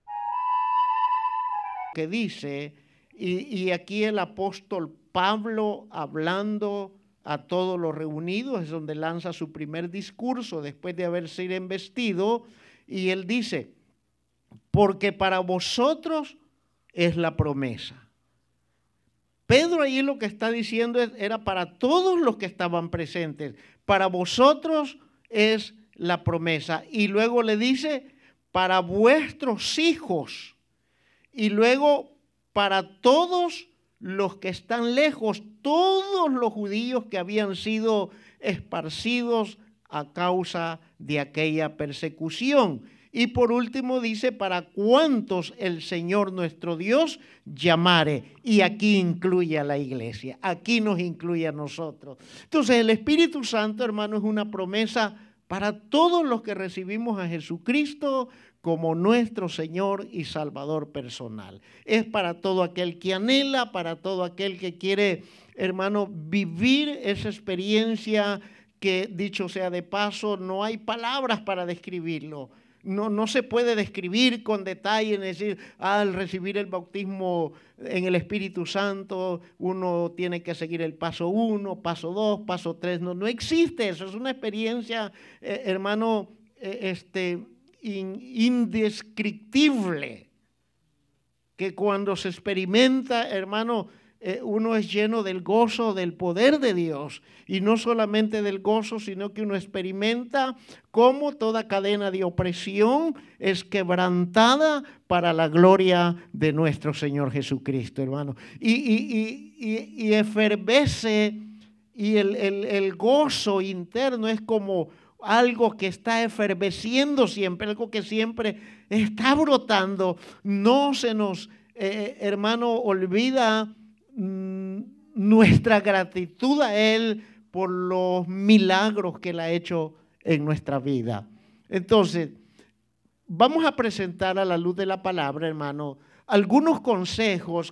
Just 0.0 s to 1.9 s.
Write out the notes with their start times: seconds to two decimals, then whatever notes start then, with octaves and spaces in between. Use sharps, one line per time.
0.07 G#5 A#5
0.30 A5 B5
1.50 G#5
1.61 G5
1.73 F#5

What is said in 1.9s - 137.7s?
que dice, y, y aquí el apóstol Pablo hablando a todos los reunidos, es donde lanza su primer discurso después de haber sido investido, y él dice, porque para vosotros es la promesa Pedro ahí lo que está diciendo era para todos los que estaban presentes. Para vosotros es la promesa. Y luego le dice, para vuestros hijos. Y luego, para todos los que están lejos, todos los judíos que habían sido esparcidos a causa de aquella persecución. Y por último dice, para cuantos el Señor nuestro Dios llamare. Y aquí incluye a la iglesia, aquí nos incluye a nosotros. Entonces el Espíritu Santo, hermano, es una promesa para todos los que recibimos a Jesucristo como nuestro Señor y Salvador personal. Es para todo aquel que anhela, para todo aquel que quiere, hermano, vivir esa experiencia que, dicho sea de paso, no hay palabras para describirlo no, no, se puede describir con detalle, decir, al recibir el bautismo en el Espíritu Santo, uno tiene que seguir el paso uno, paso dos, paso tres. No, no existe eso, es una experiencia, eh, hermano, eh, este, indescriptible, que cuando se experimenta, hermano, eh, uno es lleno del gozo, del poder de Dios. Y no solamente del gozo, sino que uno experimenta cómo toda cadena de opresión es quebrantada para la gloria de nuestro Señor Jesucristo, hermano. Y, y, y, y efervece y el, el, gozo interno es como algo que está eferveciendo siempre, algo que siempre está brotando. No se nos, eh, hermano, olvida nuestra gratitud a Él por los milagros que Él ha hecho en nuestra vida. Entonces, vamos a presentar a la luz de la palabra, hermano, algunos consejos